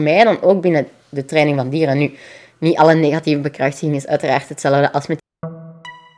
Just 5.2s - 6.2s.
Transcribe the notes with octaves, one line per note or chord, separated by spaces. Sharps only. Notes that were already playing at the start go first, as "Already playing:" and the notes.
E3
B5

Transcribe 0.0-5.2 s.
mij dan ook binnen de training van dieren. Nu, niet alle negatieve bekrachtiging is uiteraard hetzelfde als met